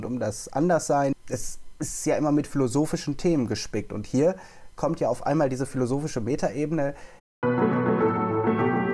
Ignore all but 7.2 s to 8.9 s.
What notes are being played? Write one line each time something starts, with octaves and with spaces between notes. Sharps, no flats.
B2 B4
F#3 A3
B2
F#3 A3
A2 A4
F#3 A3
A2
F#3 A3
B2 G4
F#3 A3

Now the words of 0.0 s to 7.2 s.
um das Anderssein. Es ist ja immer mit philosophischen Themen gespickt. Und hier kommt ja auf einmal diese philosophische Metaebene